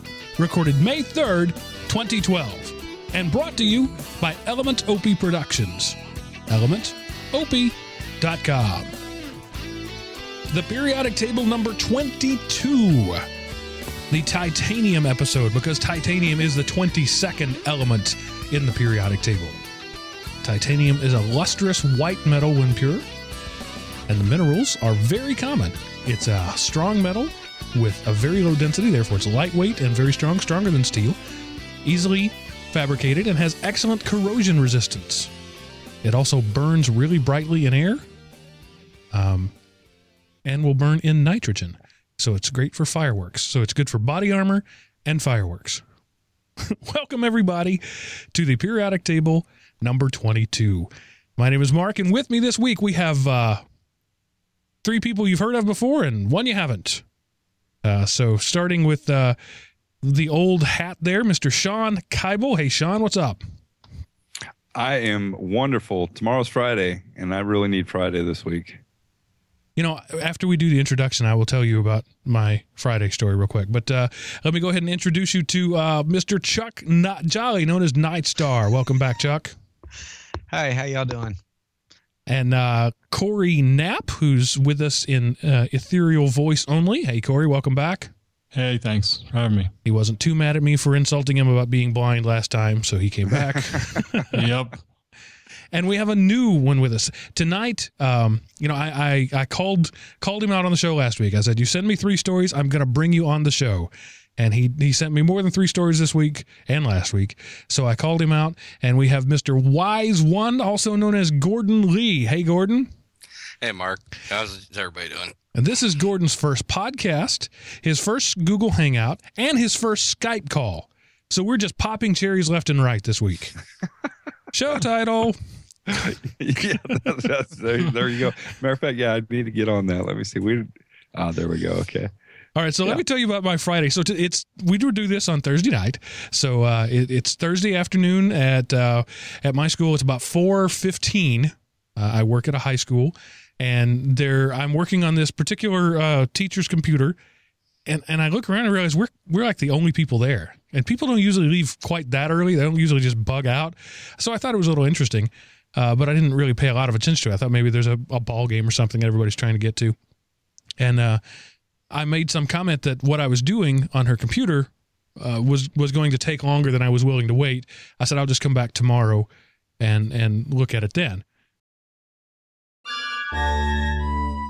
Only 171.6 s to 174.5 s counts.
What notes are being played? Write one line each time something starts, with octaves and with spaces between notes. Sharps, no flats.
D6 F6 F#6 G#6
D2 A5 G#6 A#6
B5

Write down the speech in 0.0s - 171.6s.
Recorded May 3rd, 2012, and brought to you by Element Opie Productions. ElementOpie.com. The Periodic Table number 22. The titanium episode, because titanium is the 22nd element in the periodic table. Titanium is a lustrous white metal when pure, and the minerals are very common. It's a strong metal with a very low density, therefore it's lightweight and very strong, stronger than steel, easily fabricated, and has excellent corrosion resistance. It also burns really brightly in air, um, and will burn in nitrogen. So it's great for fireworks. So it's good for body armor and fireworks. Welcome, everybody, to the periodic table number 22. My name is Mark, and with me this week we have uh, three people you've heard of before and one you haven't. Uh, so starting with uh, the old hat there, Mr. Shawn Kibel. Hey, Shawn, what's up? I am wonderful. Tomorrow's Friday, and I really need Friday this week. You know, after we do the introduction, I will tell you about my Friday story real quick. But uh, let me go ahead and introduce you to uh, Mr. Chuck Not Jolly, known as Night Star. Welcome back, Chuck. Hi, how y'all doing? And uh, Corey Knapp, who's with us in uh, ethereal voice only. Hey, Corey, welcome back. Hey, thanks for having me. He wasn't too mad at me for insulting him about being blind last time, so he came back. yep. and we have a new one with us tonight. Um, you know, I, I I called called him out on the show last week. I said, "You send me three stories, I'm going to bring you on the show." And he he sent me more than three stories this week and last week. So I called him out, and we have Mr. Wise One, also known as Gordon Lee. Hey, Gordon. Hey, Mark. How's everybody doing? And this is Gordon's first podcast, his first Google Hangout, and his first Skype call. So we're just popping cherries left and right this week. Show title. yeah, that's, that's, there, there you go. Matter of fact, yeah, I need to get on that. Let me see. We, ah, there we go. Okay. All right, so yeah. let me tell you about my Friday. So t- it's we do do this on Thursday night. So uh, it, it's Thursday afternoon at uh, at my school. It's about four fifteen. Uh, I work at a high school, and there I'm working on this particular uh, teacher's computer, and and I look around and realize we're we're like the only people there, and people don't usually leave quite that early. They don't usually just bug out. So I thought it was a little interesting, uh, but I didn't really pay a lot of attention to it. I thought maybe there's a, a ball game or something everybody's trying to get to, and uh, I made some comment that what I was doing on her computer uh, was was going to take longer than I was willing to wait. I said I'll just come back tomorrow and and look at it then,